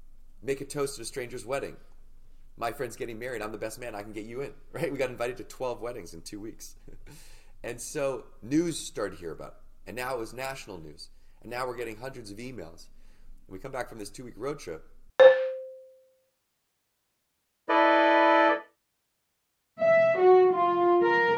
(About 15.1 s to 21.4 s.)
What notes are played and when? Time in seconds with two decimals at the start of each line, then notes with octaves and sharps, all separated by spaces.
15.20 C5
17.69 E4 A4 B4 D5 D#5
19.80 E5
20.18 F#4
20.52 F4
21.01 A#4